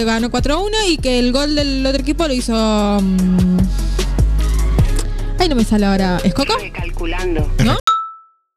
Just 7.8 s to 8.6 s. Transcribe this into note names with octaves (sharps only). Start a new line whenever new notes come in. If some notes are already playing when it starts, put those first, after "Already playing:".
E6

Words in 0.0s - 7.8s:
que ganó 4 a 1 y que el gol del otro equipo lo hizo... mm, Ay, no me sale ahora. ¿Es Coco? Recalculando. ¿No?